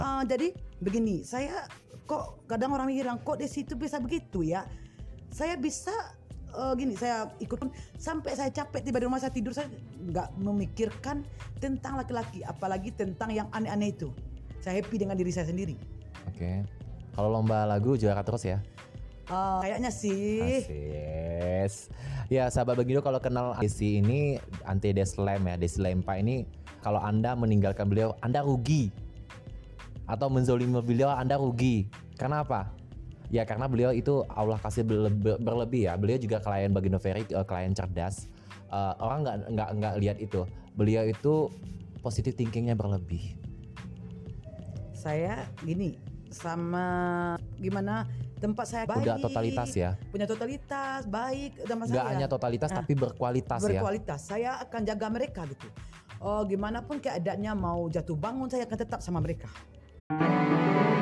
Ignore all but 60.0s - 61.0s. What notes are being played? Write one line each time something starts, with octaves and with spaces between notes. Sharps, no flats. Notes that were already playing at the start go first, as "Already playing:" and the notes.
D#3
D3 E3 F#3 B3
D#3
E3
G3
G#3
A3